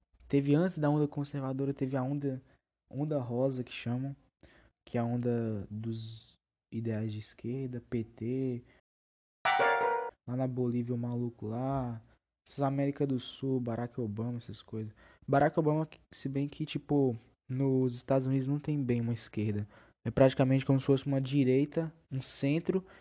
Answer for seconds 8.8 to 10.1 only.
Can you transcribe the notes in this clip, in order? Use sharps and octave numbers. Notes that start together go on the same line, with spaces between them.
E5 F#5 G5 A#5 D6
A#4 C#5 D5 F5
A#4 B4